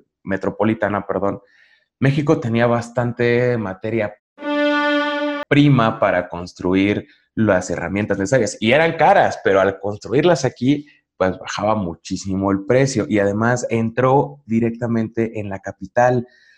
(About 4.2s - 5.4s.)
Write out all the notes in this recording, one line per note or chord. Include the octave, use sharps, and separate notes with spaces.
D4